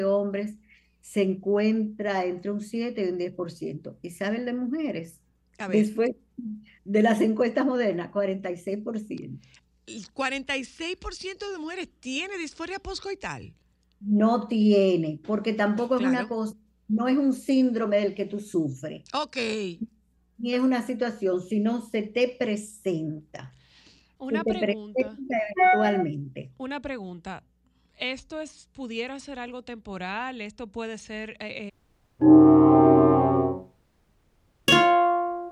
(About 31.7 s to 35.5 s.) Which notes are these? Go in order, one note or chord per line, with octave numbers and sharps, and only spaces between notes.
F#2 C3 D#4
F4 C#5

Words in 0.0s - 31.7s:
hombres se encuentra entre un 7 y un 10%. ¿Y saben de mujeres? A ver, Después de las encuestas modernas, 46%. el 46% de mujeres tiene disforia postcoital. No tiene, porque tampoco es una cosa, no es un síndrome del que tú sufres, Ok. ni es una situación, sino se te presenta. Una se te pregunta. presenta eventualmente. Una pregunta. ¿Esto es, pudiera ser algo temporal? ¿Esto puede ser eh,